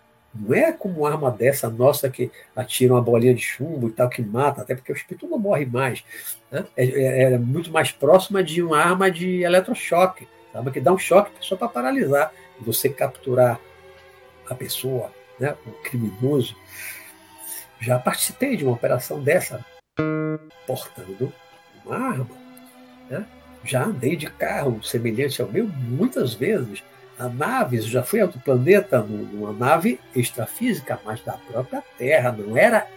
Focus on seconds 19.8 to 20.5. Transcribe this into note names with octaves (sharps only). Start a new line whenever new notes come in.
D#3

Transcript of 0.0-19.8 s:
não é como arma dessa nossa que atira uma bolinha de chumbo e tal, que mata, até porque o espírito não morre mais. Né? É, é, é, muito mais próxima de uma arma de eletrochoque, sabe? que dá um choque só para paralisar. E você capturar a pessoa, né? o criminoso. Já participei de uma operação dessa,